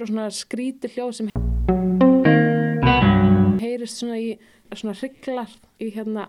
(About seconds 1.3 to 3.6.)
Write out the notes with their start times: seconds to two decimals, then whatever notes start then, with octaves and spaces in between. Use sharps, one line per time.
1.36 A#1
1.69 F#3
2.01 C4
2.25 D#3 A#3
2.83 C2 B2 B3
3.02 G2 F#3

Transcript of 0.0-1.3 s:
og svona skríti hljóð sem